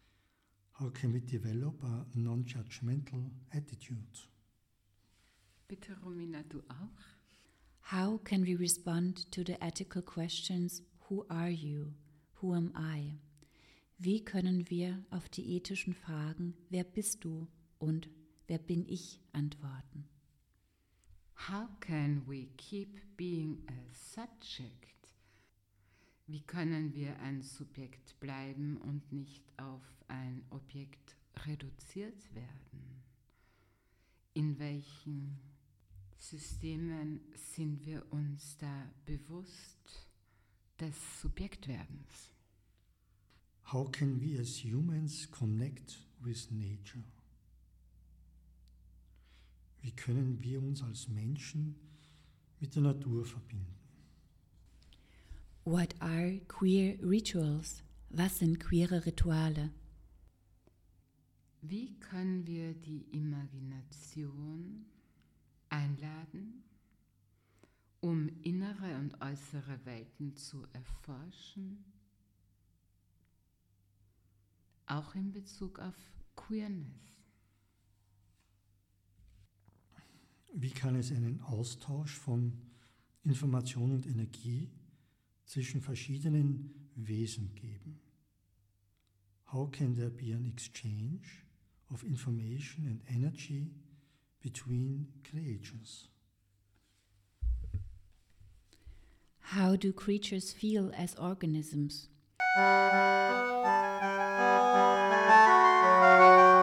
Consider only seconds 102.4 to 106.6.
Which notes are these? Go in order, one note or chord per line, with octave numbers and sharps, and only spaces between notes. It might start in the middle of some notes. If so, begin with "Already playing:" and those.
Already playing: F#5
G3
G3
B3
G3 A5
G#5
G3 G5
G#5
B3
G3
A3 G#5
A5
F#4 B5
C6
F#3 B5
F5
F#4 F#5
G5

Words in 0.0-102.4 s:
How can we develop a non-judgmental attitude? Bitte, Romina, du auch? How can we respond to the ethical questions Who are you? Who am I? Wie können wir auf die ethischen Fragen Wer bist du und Wer bin ich antworten? How can we keep being a subject? Wie können wir ein Subjekt bleiben und nicht auf ein Objekt reduziert werden? In welchen Systemen sind wir uns da bewusst des Subjektwerdens? How can we as humans connect with nature? Wie können wir uns als Menschen mit der Natur verbinden? What are queer rituals? Was sind queere Rituale? Wie können wir die Imagination einladen, um innere und äußere Welten zu erforschen? Auch in Bezug auf Queerness. Wie kann es einen Austausch von Information und Energie zwischen verschiedenen Wesen geben? How can there be an exchange of information and energy between creatures? How do creatures feel as organisms?